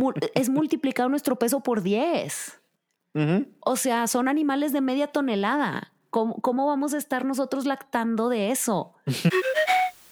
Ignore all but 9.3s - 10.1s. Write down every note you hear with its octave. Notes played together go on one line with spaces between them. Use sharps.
F#4
C5
D#5
F#5